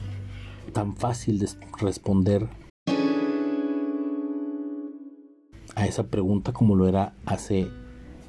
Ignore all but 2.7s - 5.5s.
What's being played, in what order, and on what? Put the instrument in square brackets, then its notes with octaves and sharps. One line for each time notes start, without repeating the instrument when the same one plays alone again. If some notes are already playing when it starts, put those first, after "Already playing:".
[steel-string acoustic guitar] C#4 D4 E4 G#4 A4 B4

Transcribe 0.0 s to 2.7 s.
tan fácil de responder